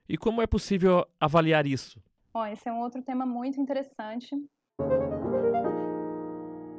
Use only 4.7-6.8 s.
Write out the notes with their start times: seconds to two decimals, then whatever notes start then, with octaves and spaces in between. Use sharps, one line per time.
4.79 F1 D#2 C#3 C#5
4.90 C5
5.00 C#5
5.11 D#5
5.21 A#1 A#2 G3 A#3
5.32 C5
5.43 A#4
5.54 F5
5.64 F3 A#3 D#4 G#4 D#5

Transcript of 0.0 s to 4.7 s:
E como é possível avaliar isso? Bom, esse é um outro tema muito interessante.